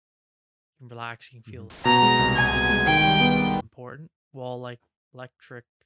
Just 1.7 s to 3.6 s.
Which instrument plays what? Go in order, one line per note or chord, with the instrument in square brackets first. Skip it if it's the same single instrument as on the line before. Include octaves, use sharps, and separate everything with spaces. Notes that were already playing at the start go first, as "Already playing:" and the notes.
[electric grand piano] B2 [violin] A#5
[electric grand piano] G#3
C2
[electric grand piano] C2 [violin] G#5
[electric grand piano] B2
G#3
[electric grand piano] D#3 [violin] G5
[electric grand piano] G3
B3